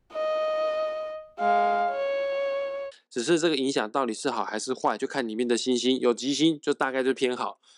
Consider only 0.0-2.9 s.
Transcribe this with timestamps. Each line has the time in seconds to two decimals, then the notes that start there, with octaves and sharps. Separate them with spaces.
0.12 D#5
1.39 G#3 F5
1.90 C#5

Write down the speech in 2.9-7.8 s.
只是这个影响到底是好还是坏，就看里面的星星。有吉星就大概就偏好，